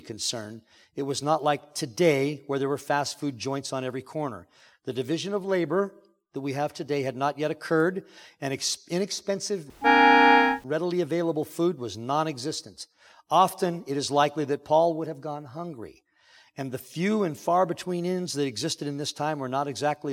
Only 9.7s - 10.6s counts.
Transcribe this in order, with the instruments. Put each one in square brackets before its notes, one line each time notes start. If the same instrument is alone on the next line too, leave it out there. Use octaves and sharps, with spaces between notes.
[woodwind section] A#3 C4 D4 A#4 G#5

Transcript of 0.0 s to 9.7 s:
concern. It was not like today where there were fast food joints on every corner. The division of labor that we have today had not yet occurred, and inexpensive,